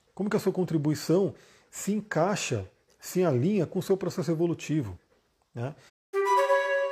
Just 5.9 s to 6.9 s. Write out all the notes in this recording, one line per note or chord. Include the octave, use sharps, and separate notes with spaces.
G4
B5
C#5
C#5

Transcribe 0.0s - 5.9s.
Como que a sua contribuição se encaixa, se alinha com o seu processo evolutivo? Né?